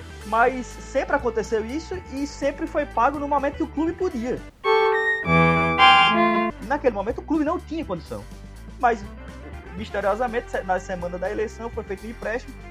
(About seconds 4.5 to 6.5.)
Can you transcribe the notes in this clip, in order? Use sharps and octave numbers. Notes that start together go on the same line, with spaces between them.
G4 A4 C#6
A#6
E2 E3 D6
G5 G#5 C6 D6 F6
A3 F4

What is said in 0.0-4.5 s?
Mas sempre aconteceu isso e sempre foi pago no momento que o clube podia.